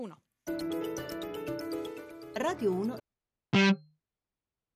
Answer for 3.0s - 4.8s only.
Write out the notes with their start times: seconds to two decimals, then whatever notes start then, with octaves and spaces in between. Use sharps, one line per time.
3.54 G3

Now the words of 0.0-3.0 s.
1. Radio 1